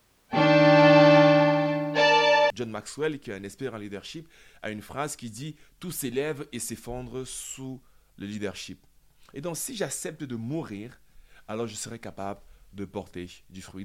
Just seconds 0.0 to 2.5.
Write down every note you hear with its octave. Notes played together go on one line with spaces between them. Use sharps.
D#3 D4 G5 A5
A#4 D5 A5